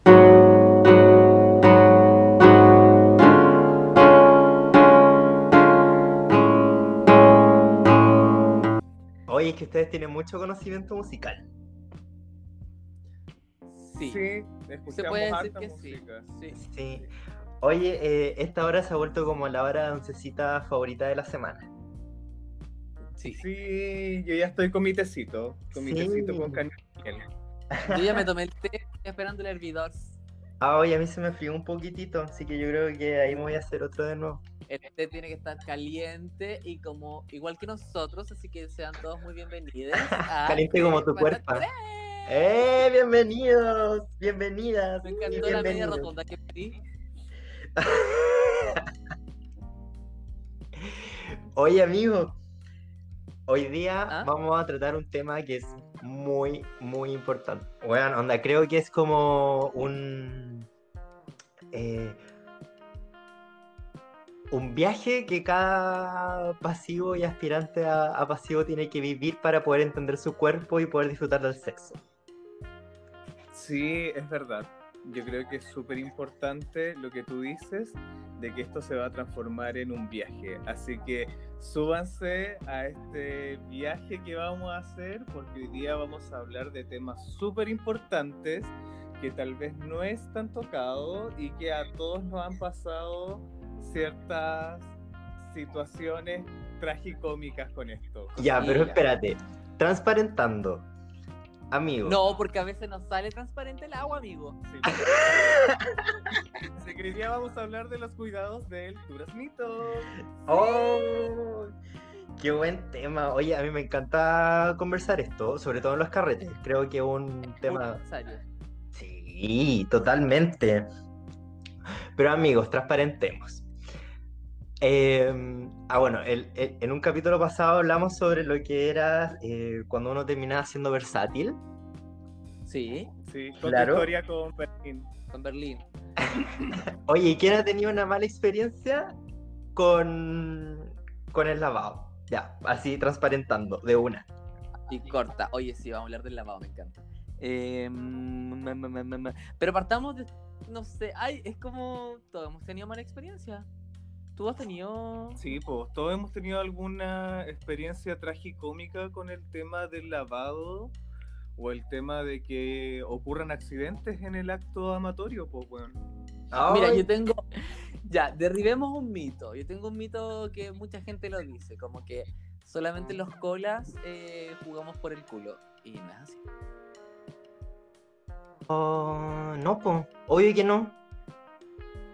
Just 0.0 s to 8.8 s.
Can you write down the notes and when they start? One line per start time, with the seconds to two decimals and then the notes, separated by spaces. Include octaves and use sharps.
0.06 G#2 F#3 B3 F#4
0.85 G#2 F#3 B3 F#4
1.63 G#2 F#3 B3 F#4
2.40 G#2 F#3 B3 F#4
3.19 D3 G#3 C#4 F4
3.96 D3 G#3 C#4 F4
4.74 D3 G#3 C#4 F4
5.52 D3 G#3 C#4 F4
6.30 A2 G#3 C#4
7.07 A2 G#3 C#4
7.85 A2 G#3 C#4
8.63 A2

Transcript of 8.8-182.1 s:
Oye, es que ustedes tienen mucho conocimiento musical. Sí. Sí, Se puede decir harta que sí. música. sí. Sí. Oye, eh, esta hora se ha vuelto como la hora de oncecita favorita de la semana. Sí. Sí, yo ya estoy con mi tecito. Con mi Sí. tecito con canela. Yo ya me tomé el té, estoy esperando el hervidor. Ah, oye, a mí se me frío un poquitito, así que yo creo que ahí me voy a hacer otro de nuevo. El té tiene que estar caliente y como igual que nosotros, así que sean todos muy bienvenidos. a Caliente como tu Té cuerpo. Patatré. ¡Eh! Bienvenidos, bienvenidas. Me encantó la media rotonda que pedí. Oye, amigo, hoy día ¿Ah? vamos a tratar un tema que es muy, muy importante. Bueno, onda, creo que es como un. eh, un viaje que cada pasivo y aspirante a, a pasivo tiene que vivir para poder entender su cuerpo y poder disfrutar del sexo. Sí, es verdad. Yo creo que es súper importante lo que tú dices de que esto se va a transformar en un viaje. Así que súbanse a este viaje que vamos a hacer porque hoy día vamos a hablar de temas súper importantes que tal vez no es tan tocado y que a todos nos han pasado ciertas situaciones tragicómicas con esto. Ya, pero espérate. Transparentando. Amigo. No, porque a veces nos sale transparente el agua, amigo. Sí. Día vamos a hablar de los cuidados del duraznito. ¡Oh! ¡Qué buen tema! Oye, a mí me encanta conversar esto, sobre todo en los carretes. Creo que es un tema. Necesario. Sí, totalmente. Pero amigos, transparentemos. Eh, ah, bueno, el- el- en un capítulo pasado hablamos sobre lo que era eh, cuando uno terminaba siendo versátil. Sí, Sí, con Claro. tu historia con Berlín. con Berlín. Oye, ¿y quién ha tenido una mala experiencia con, con el lavado? Ya, así transparentando, de una. Y corta. Oye, sí, vamos a hablar del lavado, me encanta. Eh, mm, mm, mm. pero partamos de. No sé, ay, es como. Todos hemos tenido mala experiencia. ¿Tú has tenido.? Sí, pues todos hemos tenido alguna experiencia tragicómica con el tema del lavado o el tema de que ocurran accidentes en el acto amatorio, pues bueno. Mira, Ay, yo tengo. Ya, derribemos un mito. Yo tengo un mito que mucha gente lo dice, como que solamente los colas eh, jugamos por el culo. Y no es así. Oh, no, pues, obvio que no.